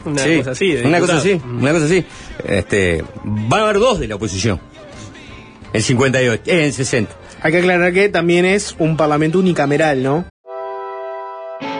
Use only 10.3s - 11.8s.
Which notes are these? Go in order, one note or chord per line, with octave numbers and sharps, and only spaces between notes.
G4 B4 E5
C#4 A4